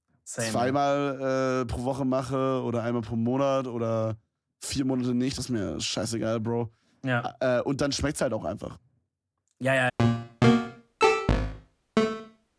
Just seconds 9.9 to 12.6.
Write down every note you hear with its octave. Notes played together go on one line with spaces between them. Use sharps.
A#2
B2 A#3
G4 A4 E6
G#1
A3